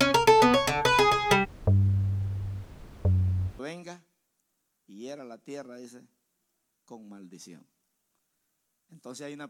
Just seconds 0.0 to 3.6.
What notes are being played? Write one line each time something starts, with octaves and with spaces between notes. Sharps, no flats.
C#4
A#4
A4
B3
C#5
D3
B4
G#4
G#4
G3
G2
F#2